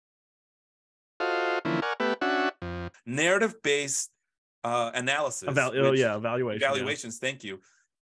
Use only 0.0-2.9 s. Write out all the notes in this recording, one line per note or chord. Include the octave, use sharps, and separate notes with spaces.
F4 F#4 A4 C5 D#5 F5
D3 E3 F3 A#3 C#4 E4
A#4 D5 F#5 G#5 C#6 F6
A3 B3 G4 B4 E5
C#4 D4 F#4 E5 F#5
F2